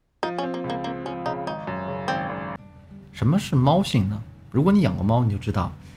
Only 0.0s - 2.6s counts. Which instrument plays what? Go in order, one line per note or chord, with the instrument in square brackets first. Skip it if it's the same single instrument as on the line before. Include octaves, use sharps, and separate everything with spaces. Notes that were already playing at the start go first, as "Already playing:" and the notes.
[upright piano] F3 [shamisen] D#4
[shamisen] C#4
[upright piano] C4
[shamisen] A#3
[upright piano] C#2
[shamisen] A#3
[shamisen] A#3 [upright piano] C4
[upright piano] F3 [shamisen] C#4
[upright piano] C#3 [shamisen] D#4
[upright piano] G#1 [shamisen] D#4
[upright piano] F#2
C#3
[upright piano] G#1 [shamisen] C4
[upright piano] G#1